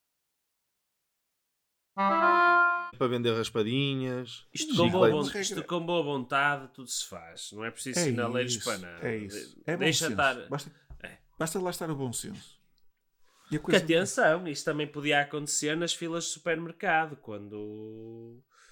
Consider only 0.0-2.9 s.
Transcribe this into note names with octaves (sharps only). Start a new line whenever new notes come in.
G3
E4
F4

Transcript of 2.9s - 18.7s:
para vender raspadinhas. Isto com, boa, chicletes. von- isto com boa vontade tudo se faz. Não é preciso sinaleiros isso, para nada. É isso. É Deixa senso. estar. Basta, É. basta lá estar o bom senso. E a atenção, isto também podia acontecer nas filas de supermercado, quando,